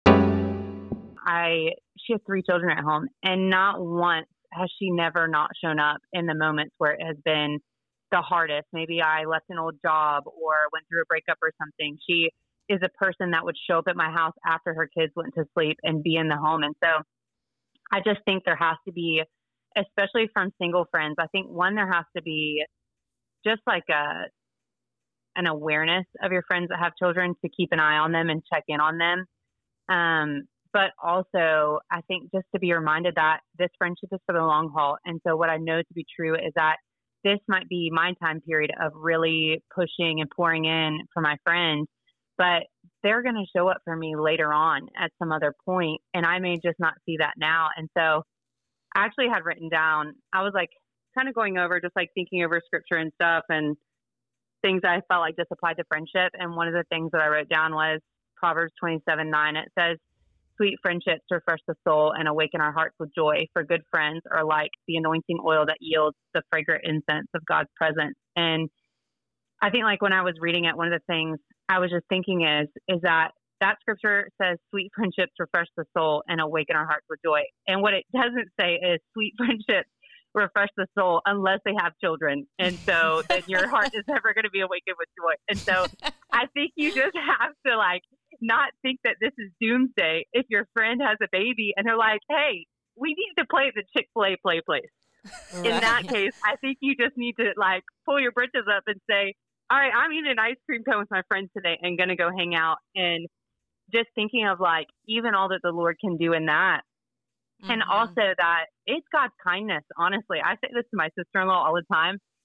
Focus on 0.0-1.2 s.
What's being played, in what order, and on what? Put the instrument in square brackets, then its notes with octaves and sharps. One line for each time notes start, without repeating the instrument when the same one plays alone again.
[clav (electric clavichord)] F#2 G#3 A3 G4 B4 C#5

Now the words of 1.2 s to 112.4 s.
I she has three children at home, and not once has she never not shown up in the moments where it has been the hardest. Maybe I left an old job or went through a breakup or something. She is a person that would show up at my house after her kids went to sleep and be in the home. And so I just think there has to be especially from single friends. I think one, there has to be just like a, an awareness of your friends that have children to keep an eye on them and check in on them. Um, but also, I think just to be reminded that this friendship is for the long haul. And so, what I know to be true is that this might be my time period of really pushing and pouring in for my friends, but they're going to show up for me later on at some other point, and I may just not see that now. And so, actually had written down, I was like kind of going over, just like thinking over scripture and stuff and things I felt like just applied to friendship. And one of the things that I wrote down was Proverbs 27 9. It says, Sweet friendships refresh the soul and awaken our hearts with joy, for good friends are like the anointing oil that yields the fragrant incense of God's presence. And I think like when I was reading it, one of the things I was just thinking is, is that that scripture says sweet friendships refresh the soul and awaken our hearts with joy. And what it doesn't say is sweet friendships refresh the soul unless they have children. And so then your heart is never going to be awakened with joy. And so I think you just have to like not think that this is doomsday if your friend has a baby and they're like, hey, we need to play the Chick fil A play place. Right. In that case, I think you just need to like pull your britches up and say, all right, I'm eating an ice cream cone with my friends today and going to go hang out and just thinking of like even all that the Lord can do in that. Mm-hmm. And also that it's God's kindness, honestly. I say this to my sister in law all the time